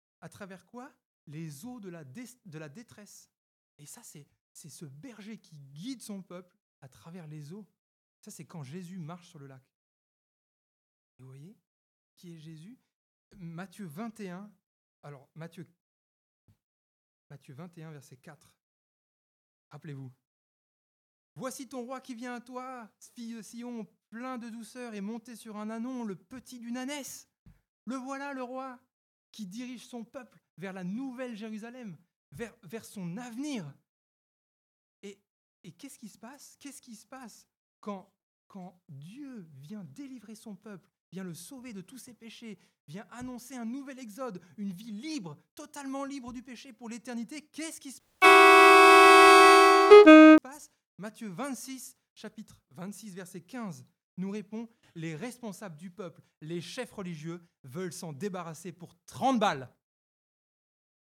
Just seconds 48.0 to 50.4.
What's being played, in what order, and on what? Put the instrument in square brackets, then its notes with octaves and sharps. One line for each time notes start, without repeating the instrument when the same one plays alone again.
[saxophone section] E4 F#4 G4
[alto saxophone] G#4
D#4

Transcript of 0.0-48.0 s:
à travers quoi? Les eaux de la, de la détresse. Et ça, c'est, c'est ce berger qui guide son peuple à travers les eaux. Ça, c'est quand Jésus marche sur le lac. Vous voyez qui est Jésus? Matthieu 21. Alors, Matthieu Matthieu 21, verset 4. Rappelez-vous. Voici ton roi qui vient à toi, fille de Sion, plein de douceur et monté sur un anon, le petit d'une ânesse. Le voilà, le roi, qui dirige son peuple vers la nouvelle Jérusalem, vers, vers son avenir. Et, et qu'est-ce qui se passe? Qu'est-ce qui se passe quand, quand Dieu vient délivrer son peuple vient le sauver de tous ses péchés, vient annoncer un nouvel exode, une vie libre, totalement libre du péché pour l'éternité, qu'est-ce qui se